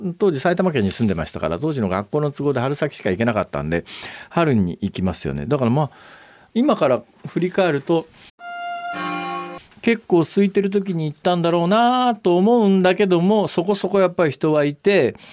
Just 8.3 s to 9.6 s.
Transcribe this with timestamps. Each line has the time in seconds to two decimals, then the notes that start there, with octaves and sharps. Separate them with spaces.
8.42 F5
8.93 G2 F3 C5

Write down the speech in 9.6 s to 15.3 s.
結構空いてる時に行ったんだろうなと思うんだけどもそこそこやっぱり人はいて